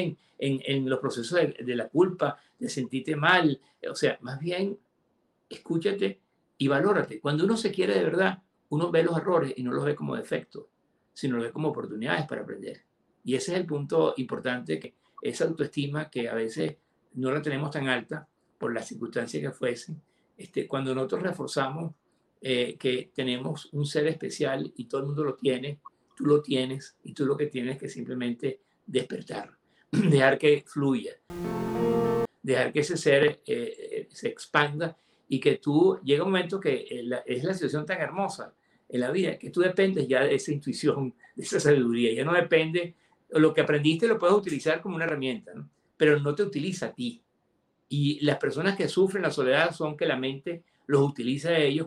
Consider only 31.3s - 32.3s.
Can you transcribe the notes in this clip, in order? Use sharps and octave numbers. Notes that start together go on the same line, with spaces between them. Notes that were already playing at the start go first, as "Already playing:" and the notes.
Already playing: F3
C3 A3
F3
A#3
C3
A3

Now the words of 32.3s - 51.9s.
dejar que ese ser eh, eh, se expanda y que tú llega un momento que es la situación tan hermosa en la vida, que tú dependes ya de esa intuición, de esa sabiduría, ya no depende, lo que aprendiste lo puedes utilizar como una herramienta, pero no te utiliza a ti. Y las personas que sufren la soledad son que la mente los utiliza a ellos